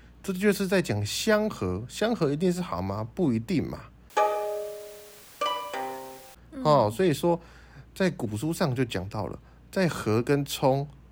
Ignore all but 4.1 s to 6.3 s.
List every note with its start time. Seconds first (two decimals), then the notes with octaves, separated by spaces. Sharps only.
4.17 G#4 D5 D#5
5.41 D5 B5
5.73 C3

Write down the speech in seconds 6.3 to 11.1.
哦，所以说在古书上就讲到了，在和跟冲